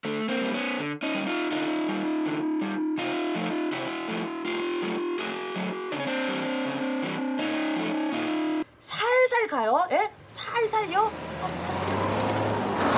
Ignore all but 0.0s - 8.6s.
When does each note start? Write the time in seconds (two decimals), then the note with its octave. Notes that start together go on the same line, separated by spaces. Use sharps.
0.05 D3 A3
0.29 A#3 C4
0.41 G3
0.54 B3 C#4
0.78 D3
1.03 C#4 D#4
1.14 G3
1.27 D#4 F4
1.51 D3 D#4 F4
1.88 G3
2.25 D3
2.61 G3
2.98 C3 D#4 F4
3.35 F3 A3
3.72 C3 E4 F#4
4.08 F3 A3
4.45 A2 F4 G4
4.82 F#3 A3
5.19 A2 F#4 G#4
5.56 F#3 A3
5.92 C#3 D4
6.00 C#4
6.06 C4 D4
6.28 G3
6.34 E3
6.66 C#3
7.02 E3 G3
7.39 A#2 C#4 D#4
7.76 F3 A3
8.12 A#2 D#4 F4